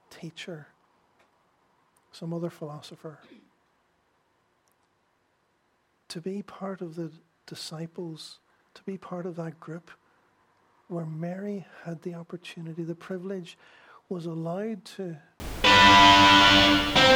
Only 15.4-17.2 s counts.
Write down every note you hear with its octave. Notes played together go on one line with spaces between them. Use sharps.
D4 B4
C4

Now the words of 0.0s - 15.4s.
teacher, some other philosopher. To be part of the disciples, to be part of that group where Mary had the opportunity, the privilege, was allowed to